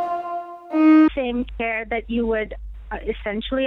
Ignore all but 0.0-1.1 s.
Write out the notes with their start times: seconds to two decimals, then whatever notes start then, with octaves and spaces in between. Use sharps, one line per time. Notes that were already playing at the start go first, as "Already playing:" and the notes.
Already playing: F4
0.72 D#4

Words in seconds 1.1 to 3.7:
same care that you would uh, essentially